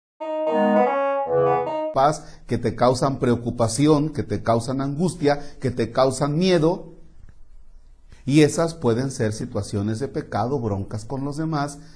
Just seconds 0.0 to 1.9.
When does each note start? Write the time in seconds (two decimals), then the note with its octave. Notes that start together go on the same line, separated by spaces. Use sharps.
0.21 D#4
0.47 D#3 G#3 B3 D#4
0.76 B3
0.86 C#4
1.26 E2 C#3 E3
1.46 B3
1.66 D#4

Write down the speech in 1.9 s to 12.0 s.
paz, que te causan preocupación, que te causan angustia, que te causan miedo, y esas pueden ser situaciones de pecado, broncas con los demás,